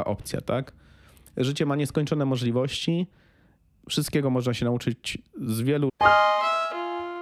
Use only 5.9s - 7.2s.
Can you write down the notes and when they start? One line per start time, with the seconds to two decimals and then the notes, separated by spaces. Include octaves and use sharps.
6.01 D#5 G#5 C6 F6
6.42 E5
6.74 F4